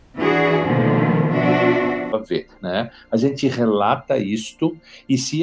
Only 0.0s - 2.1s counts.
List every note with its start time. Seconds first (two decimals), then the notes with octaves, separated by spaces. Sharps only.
0.16 E3 D4 F#4 G#4
0.66 B2 D3 D#3 F3 A3 A#3
1.30 B2 F3 D4 F#4 E5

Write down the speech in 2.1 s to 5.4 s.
a ver, né? A gente relata isto e se